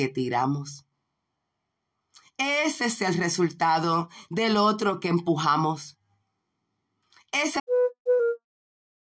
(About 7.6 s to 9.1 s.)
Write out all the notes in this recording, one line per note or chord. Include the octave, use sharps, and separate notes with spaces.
B4
B4
A#4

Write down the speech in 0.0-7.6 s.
que tiramos. Ese es el resultado del otro que empujamos. Ese